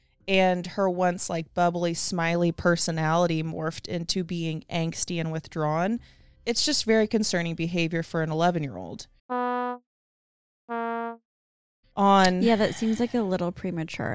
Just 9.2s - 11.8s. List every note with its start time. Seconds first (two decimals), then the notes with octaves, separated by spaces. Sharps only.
9.30 B3
10.70 A#3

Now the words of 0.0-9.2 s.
and her once like bubbly, smiley personality morphed into being angsty and withdrawn. It's just very concerning behavior for an 11 year old.